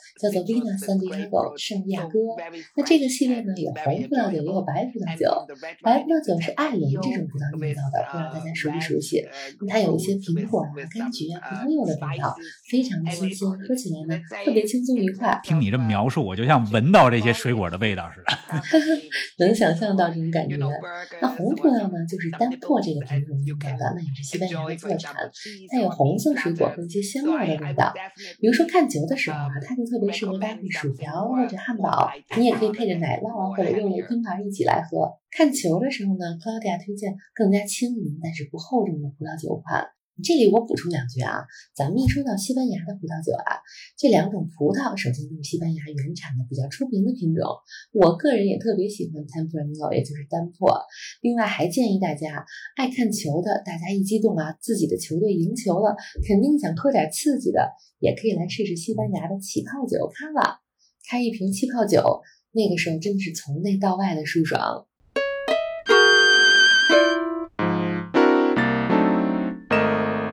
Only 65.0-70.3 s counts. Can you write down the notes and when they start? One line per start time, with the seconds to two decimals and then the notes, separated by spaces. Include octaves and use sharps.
65.16 C#5
65.48 D#5 E5
65.89 F#4 G#4 A#4 G6
66.89 E4 F4 D5
67.59 G#2 F3
68.14 C4 D4 E4 F#4 A#4
68.56 C2 A#3 A6
68.89 F#3 A3 C4 D4 D#4 A4
69.70 G#1 A3 A#4 D#5 E7